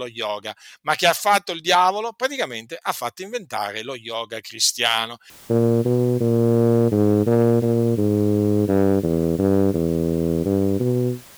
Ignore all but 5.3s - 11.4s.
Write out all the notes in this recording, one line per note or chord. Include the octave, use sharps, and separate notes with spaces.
A#2
B2
A#2
G#2
A#2
A#2
G#2
G2
E2
G2
E2
G2
B2